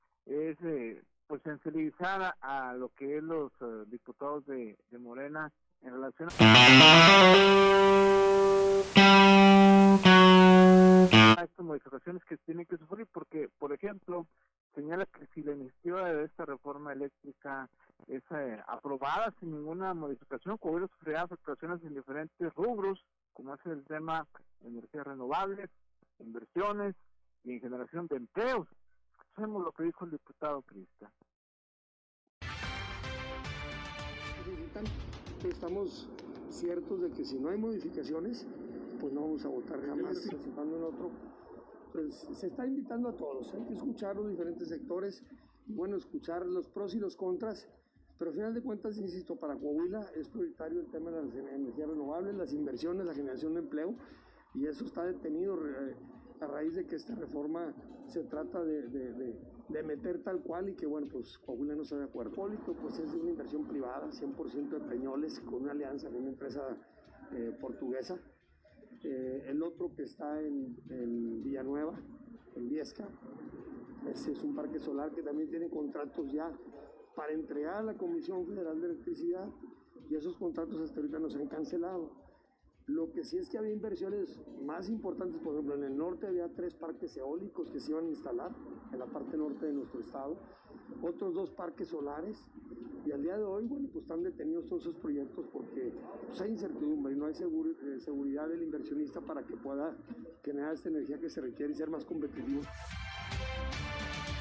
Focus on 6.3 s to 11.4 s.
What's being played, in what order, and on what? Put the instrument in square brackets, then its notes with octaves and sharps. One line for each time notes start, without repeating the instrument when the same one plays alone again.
[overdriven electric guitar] A2
B2
C3
D#3
E3
G3
F#3
G3
G3
F#3
A2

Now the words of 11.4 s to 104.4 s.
a estas modificaciones que tienen que sufrir, porque, por ejemplo, señala que si la iniciativa de esta reforma eléctrica es eh, aprobada sin ninguna modificación, Coahuila sufrirá afectaciones en diferentes rubros, como es el tema de energías renovables, inversiones y en generación de empleos. Sabemos lo que dijo el diputado Crista. Estamos ciertos de que si no hay modificaciones, pues no vamos a votar jamás. en otro pues se está invitando a todos, hay que escuchar los diferentes sectores, bueno, escuchar los pros y los contras, pero al final de cuentas, insisto, para Coahuila es prioritario el tema de las energías renovables, las inversiones, la generación de empleo, y eso está detenido a raíz de que esta reforma se trata de, de, meter tal cual y que, bueno, pues Coahuila no está de acuerdo. Polito, pues es una inversión privada, 100% de Peñoles, con una alianza con una empresa eh, portuguesa. Eh, el otro que está en, Villanueva, en Viesca, es un parque solar que también tiene contratos ya para entregar a la Comisión Federal de Electricidad y esos contratos hasta ahorita no se han cancelado. Lo que sí es que había inversiones más importantes, por ejemplo, en el norte había tres parques eólicos que se iban a instalar en la parte norte de nuestro estado, otros dos parques solares y al día de hoy, bueno, pues están detenidos todos esos proyectos porque pues, hay incertidumbre y no hay eh, seguridad del inversionista para que pueda generar esta energía que se requiere y ser más competitivo.